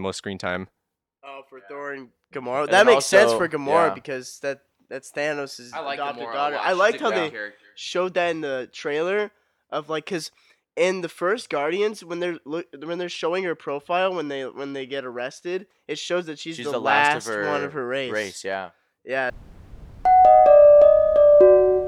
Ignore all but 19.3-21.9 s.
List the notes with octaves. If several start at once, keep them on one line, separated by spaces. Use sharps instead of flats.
F#5
D#5
D5
D#5
D5
F#4